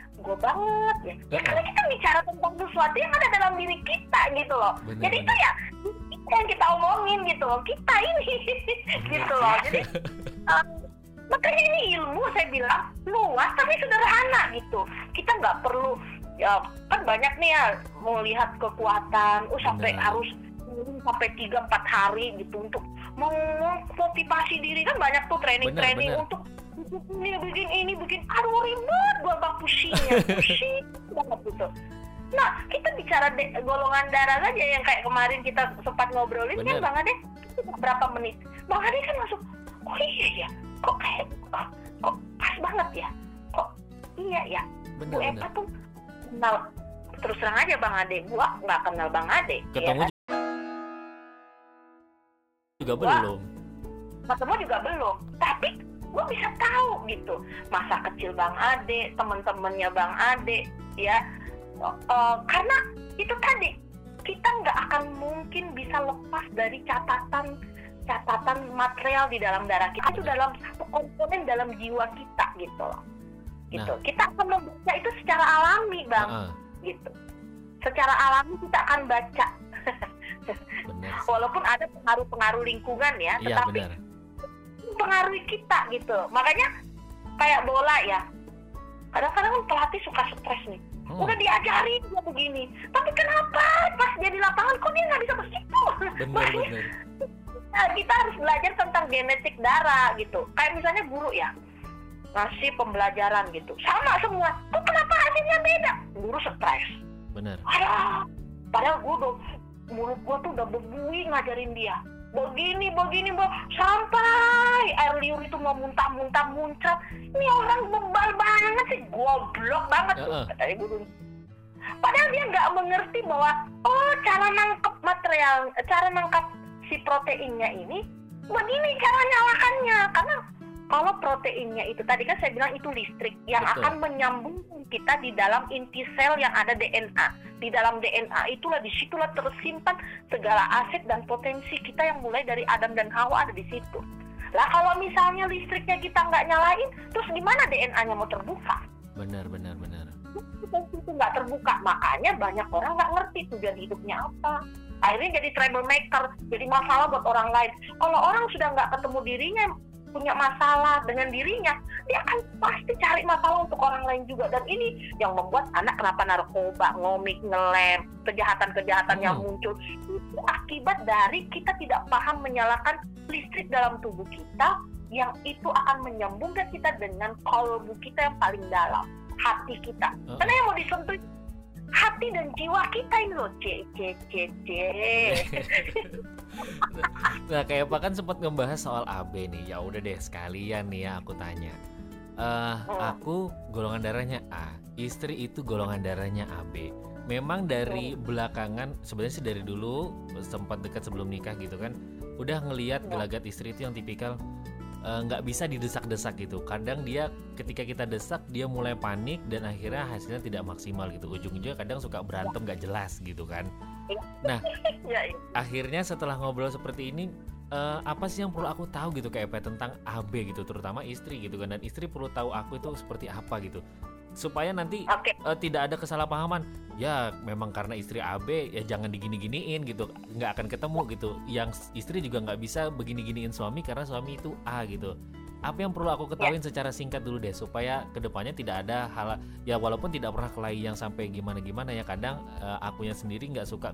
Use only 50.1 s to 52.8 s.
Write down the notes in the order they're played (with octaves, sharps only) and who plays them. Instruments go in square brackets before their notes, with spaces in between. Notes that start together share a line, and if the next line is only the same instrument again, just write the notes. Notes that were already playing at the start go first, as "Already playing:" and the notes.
[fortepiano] B3 E4 D#5 F5 G#5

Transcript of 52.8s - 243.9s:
juga Gua belum. ketemu juga belum. Tapi gua bisa tahu gitu masa kecil Bang Ade teman-temannya Bang Ade ya. Eh, karena itu tadi kita nggak akan mungkin bisa lepas dari catatan catatan material di dalam darah kita itu dalam satu komponen dalam jiwa kita gitu loh gitu Nah. kita akan membaca itu secara alami bang Heeh, gitu. Secara alami kita akan baca, bener. walaupun ada pengaruh-pengaruh lingkungan ya, Iya tetapi benar. mempengaruhi kita gitu. Makanya kayak bola ya. Kadang-kadang kan pelatih suka stres nih. Hmm, Udah diajarin dia begini, tapi kenapa pas dia di lapangan kok dia nggak bisa bener Makanya bener. Nah, kita harus belajar tentang genetik darah gitu. Kayak misalnya guru ya ngasih pembelajaran gitu, sama semua. Kok kenapa hasilnya beda? Guru stres. Bener. Padahal gue udah mulut gue tuh udah berbui ngajarin dia. Begini, begini, bo, sampai air liur itu mau muntah-muntah muncrat. Ini orang bebal banget sih, goblok banget tuh Heeh. katanya guru. Padahal dia nggak mengerti bahwa oh cara nangkep material, cara nangkep si proteinnya ini begini cara nyalakannya karena kalau proteinnya itu tadi kan saya bilang itu listrik yang Betul. akan menyambung kita di dalam inti sel yang ada DNA. Di dalam DNA itulah di situlah tersimpan segala aset dan potensi kita yang mulai dari Adam dan Hawa ada di situ. Lah kalau misalnya listriknya kita nggak nyalain, terus gimana DNA-nya mau terbuka? Bener bener. Potensi itu nggak terbuka, makanya banyak orang nggak ngerti tujuan hidupnya apa. Akhirnya jadi troublemaker, jadi masalah buat orang lain. Kalau orang sudah nggak ketemu dirinya, punya masalah dengan dirinya, dia akan pasti cari masalah untuk orang lain juga. Dan ini yang membuat anak kenapa narkoba, ngomik, ngelem, kejahatan-kejahatan yang Hmm. muncul. Itu akibat dari kita tidak paham menyalakan listrik dalam tubuh kita yang itu akan menyambungkan kita dengan kolbu kita yang paling dalam, hati kita. Heeh. Karena yang mau disentuh hati dan jiwa kita ini loh, c c c c. Nah, kayak apa kan sempat ngebahas soal AB nih. Ya udah deh sekalian nih ya aku tanya. Eh, Oh. aku golongan darahnya A, istri itu golongan darahnya AB. Memang dari belakangan sebenarnya sih dari dulu sempat dekat sebelum nikah gitu kan, udah ngelihat Ya. gelagat istri itu yang tipikal eh, nggak bisa didesak-desak gitu. Kadang dia ketika kita desak dia mulai panik dan akhirnya hasilnya tidak maksimal gitu. Ujung-ujungnya kadang suka berantem nggak jelas gitu kan. ya, ya. akhirnya setelah ngobrol seperti ini eh, apa sih yang perlu aku tahu gitu kayak apa tentang AB gitu terutama istri gitu kan dan istri perlu tahu aku itu seperti apa gitu supaya nanti Oke, eh, tidak ada kesalahpahaman ya memang karena istri AB ya jangan digini-giniin gitu. Nggak akan ketemu gitu. Yang istri juga nggak bisa begini-giniin suami karena suami itu A gitu. Apa yang perlu aku ketahuin secara singkat dulu deh supaya ke depannya tidak ada hal ya walaupun tidak pernah kelahi yang sampai gimana-gimana ya kadang eh, akunya sendiri nggak suka